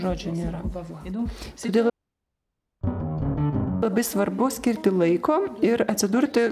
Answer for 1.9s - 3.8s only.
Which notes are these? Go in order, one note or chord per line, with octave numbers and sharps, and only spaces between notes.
F#2 B3
D#2
D1 C#3
D3
E1 G#2 C3
F#2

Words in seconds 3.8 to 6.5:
labai svarbu skirti laiko ir atsidurti